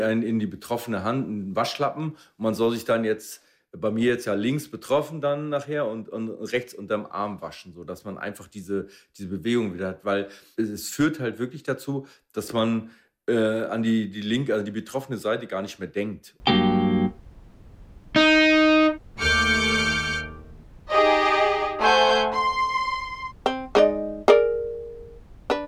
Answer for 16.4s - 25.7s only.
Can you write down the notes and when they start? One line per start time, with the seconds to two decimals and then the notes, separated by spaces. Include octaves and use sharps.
16.47 G2 D#3 F#3 A#3 G4 G5
18.16 D#4
19.20 D#2 A3 D6 F6 G6 C#7
20.91 D#4 G4 G#4 D#5
21.80 A3 C5 F#5 G#5 G6
22.33 C6
23.46 C4
23.75 G#3 D#4 D5
24.28 G#4 A#4 D5
25.50 D4 B4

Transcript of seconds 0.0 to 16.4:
einen in die betroffene Hand einen Waschlappen und man soll sich dann jetzt bei mir jetzt ja links betroffen dann nachher und, und rechts unterm Arm waschen, so dass man einfach diese, diese Bewegung wieder hat, weil es führt halt wirklich dazu, dass man äh, an die, die linke, also die betroffene Seite gar nicht mehr denkt.